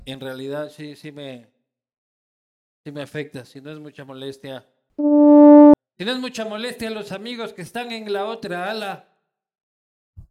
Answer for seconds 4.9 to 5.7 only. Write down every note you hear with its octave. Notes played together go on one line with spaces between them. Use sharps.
D4